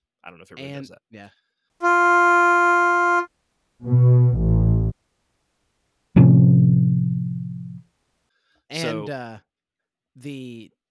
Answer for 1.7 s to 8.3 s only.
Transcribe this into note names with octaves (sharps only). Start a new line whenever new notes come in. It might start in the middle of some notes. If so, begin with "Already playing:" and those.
F4
B2
A1
A2 C3 F3 C#4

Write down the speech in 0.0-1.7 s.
I don't know if everybody and does that. yeah,